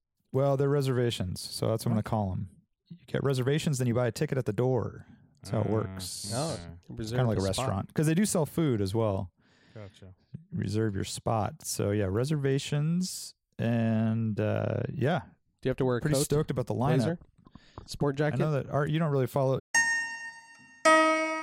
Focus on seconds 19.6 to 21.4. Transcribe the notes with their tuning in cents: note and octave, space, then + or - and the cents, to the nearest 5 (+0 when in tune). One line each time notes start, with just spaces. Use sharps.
A#5 -25
D#4 +30